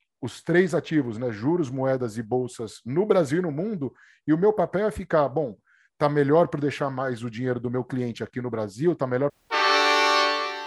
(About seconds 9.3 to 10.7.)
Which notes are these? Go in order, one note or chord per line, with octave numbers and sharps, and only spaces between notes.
D4 F#4 G4 A4